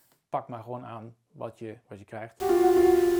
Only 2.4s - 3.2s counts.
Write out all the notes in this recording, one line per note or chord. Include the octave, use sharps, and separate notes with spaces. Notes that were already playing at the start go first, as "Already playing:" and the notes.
Already playing: F#4 G4
F4
F#4
F4